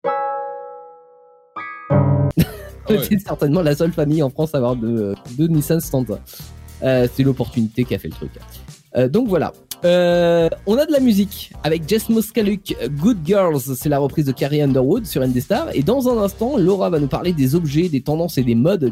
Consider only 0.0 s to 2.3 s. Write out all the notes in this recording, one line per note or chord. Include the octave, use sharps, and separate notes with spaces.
B4 C#5 G#5 E6
D6 D#6 G#6 B6 C#7
D2 G2 C#3